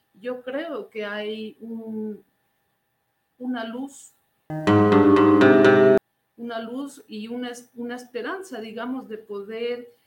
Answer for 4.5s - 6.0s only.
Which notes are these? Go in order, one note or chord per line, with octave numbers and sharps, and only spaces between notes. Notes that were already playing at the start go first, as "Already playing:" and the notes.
Already playing: D#3
G#2
G2
G#2
C3
C3